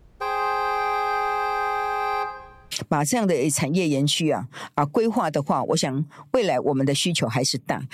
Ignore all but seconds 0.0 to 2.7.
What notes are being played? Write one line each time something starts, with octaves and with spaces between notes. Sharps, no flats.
G#4 C5 G5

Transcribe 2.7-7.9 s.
把这样的产业园区啊啊规划的话，我想未来我们的需求还是大。